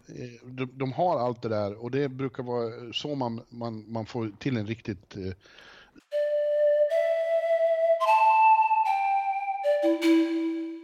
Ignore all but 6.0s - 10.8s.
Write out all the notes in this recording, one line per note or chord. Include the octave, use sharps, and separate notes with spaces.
D5
E5
C6
A5
G5
D5
E4
E4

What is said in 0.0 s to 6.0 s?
Eh, de, de, har allt det där och det brukar vara så man, man, man får till en riktigt eh,